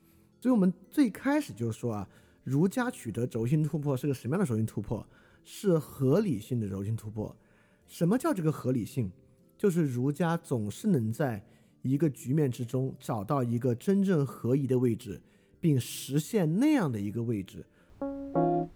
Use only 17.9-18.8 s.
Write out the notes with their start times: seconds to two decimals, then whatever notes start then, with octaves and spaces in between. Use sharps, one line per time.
18.02 C#4
18.35 E3 C#4 D#4 F4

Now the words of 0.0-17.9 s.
所以，我们最开始就是说啊，儒家取得轴心突破是个什么样的轴心突破？是合理性的轴心突破。什么叫这个合理性？就是儒家总是能在。一个局面之中找到一个真正合宜的位置，并实现那样的一个位置。